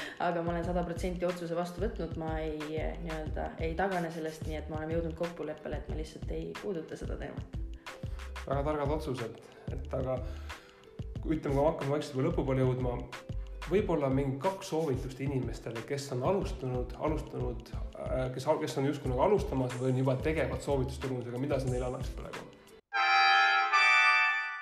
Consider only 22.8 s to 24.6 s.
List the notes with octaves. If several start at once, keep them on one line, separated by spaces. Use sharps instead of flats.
F4 G#4 A4 E5 G5
G4 D#5 F#5 A5 D6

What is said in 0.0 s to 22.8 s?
aga ma olen sada protsenti otsuse vastu võtnud, ma ei nii-öelda ei tagane sellest, nii et me oleme jõudnud kokkuleppele, et me lihtsalt ei puuduta seda teemat. väga targad otsused, et aga ütleme, kui me hakkame vaikselt juba lõpupoole jõudma, võib-olla mingi kaks soovitust inimestele, kes on alustanud, alustanud, äh, kes, kes on justkui nagu alustamas või on juba tegevad soovitusturundusega, mida sa neile annaksid praegu?